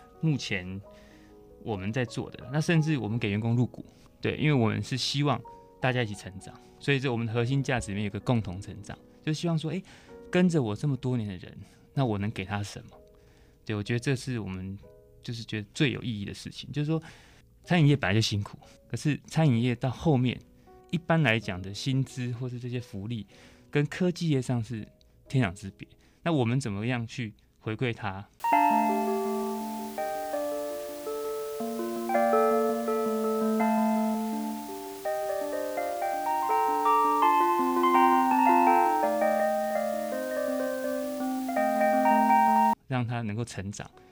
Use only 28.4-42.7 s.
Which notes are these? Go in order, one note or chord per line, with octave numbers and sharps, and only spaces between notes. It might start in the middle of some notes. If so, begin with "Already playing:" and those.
A#5
D4 F5 A5
A3
G4
G4
A3
A3
D4
G4
A4 D#5 G5
D4
D4 D5 F5
A4
F4
D4
A4
A4
A4
A#3
F4
A#3
G5
A#3 D5 F5
A4
A#3
A#3
A4
A3
A4
A3
A3 F5 A5
A3
A4
A3
D4
D4
G4
G4
G4 D#5 G5
G4
D5
D4
C5 D#5
G4
F4 D5 F5
F4
D#5 G5
D4
G5 A#5
F4
C6
A4 G5 A#5
D4
A4 A#5 D6
D4
F4 A5 C6
F4
C4
F4
C6
C4 G5 A#5
C4
C4 A5
A#5
F4 F5 A5
A4 G5 A#5
D#4
A3 D5 F5
A3 D#5 G5
A3 D#5 G5
A3
D#5
A3 D5 F5
D#4
C4 C5 D#5
C4 D#5
D5
C4
C5
C4
C4 D5
D#4
C4
C4
F5
A3 D#5 G5
A3
D#5 G5
C4
G5 A#5
A3
A3 G5 A#5
A3
A#5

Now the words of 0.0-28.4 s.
目前我们在做的。那甚至我们给员工入股，对，因为我们是希望大家一起成长，所以这我们的核心价值里面有个共同成长，就希望说，哎，跟着我这么多年的人，那我能给他什么？对，我觉得这是我们就是觉得最有意义的事情。就是说，餐饮业本来就辛苦，可是餐饮业到后面，一般来讲的薪资或是这些福利，跟科技业上是天壤之别。那我们怎么样去回馈它？